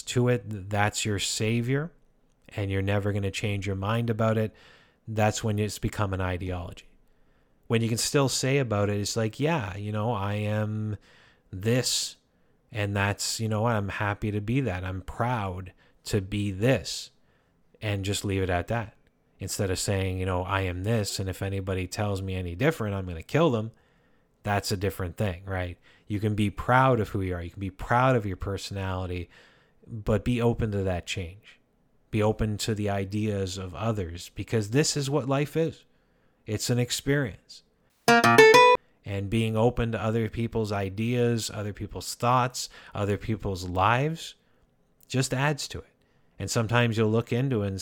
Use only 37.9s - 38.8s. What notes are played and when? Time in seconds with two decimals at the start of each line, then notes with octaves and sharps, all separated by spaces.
38.08 A#3
38.24 A#2
38.38 A4
38.54 B4